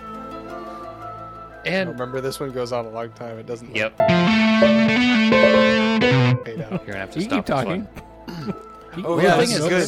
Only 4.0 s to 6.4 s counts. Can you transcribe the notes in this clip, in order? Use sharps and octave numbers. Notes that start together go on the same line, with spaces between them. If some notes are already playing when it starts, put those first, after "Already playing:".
Already playing: E5 F5 A5
F3
A3
D5
A3
B3
A3
A3 C5
D5
C5
B3 B4
C3
B2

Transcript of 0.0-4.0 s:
And Remember, this one goes on a long time. It doesn't Yep.